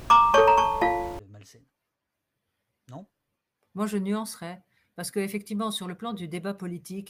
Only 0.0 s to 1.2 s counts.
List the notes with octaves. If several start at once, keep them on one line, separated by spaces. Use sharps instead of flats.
A#5 D6
A4 C#5 A5 C#6
A#5
A5 C#6
F4 F5 A5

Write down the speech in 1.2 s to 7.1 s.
euh, malsaines. Non? Moi, je nuancerais. Parce qu'effectivement, sur le plan du débat politique